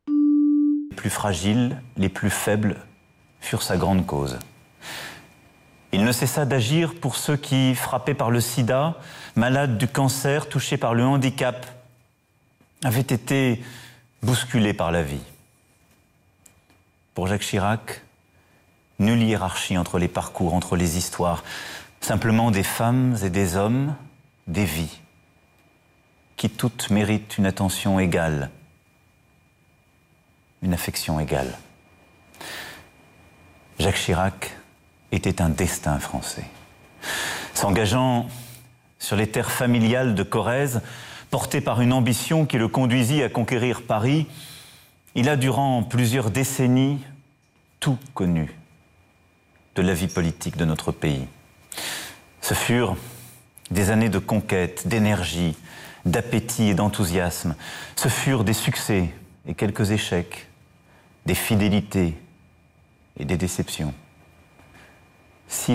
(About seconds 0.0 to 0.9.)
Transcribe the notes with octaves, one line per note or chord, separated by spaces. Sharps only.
D4